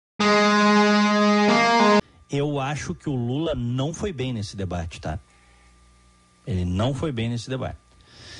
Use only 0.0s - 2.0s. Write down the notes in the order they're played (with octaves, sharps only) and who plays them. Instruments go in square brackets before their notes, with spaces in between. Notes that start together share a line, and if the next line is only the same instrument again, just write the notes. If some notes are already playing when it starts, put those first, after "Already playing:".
[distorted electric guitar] G#3
A#3
G#3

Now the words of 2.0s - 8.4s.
eu acho que o Lula não foi bem nesse debate, tá? Ele não foi bem nesse debate.